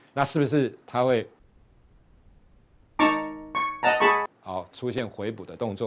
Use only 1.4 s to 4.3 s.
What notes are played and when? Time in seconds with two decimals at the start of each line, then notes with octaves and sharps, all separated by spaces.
2.99 D#4 A5 A#5 C#6 D6
3.55 C#6
3.83 D#5 F#5 A5 A#5
4.00 G#4 A5 B5 C#6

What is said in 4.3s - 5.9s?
好出现回补的动作？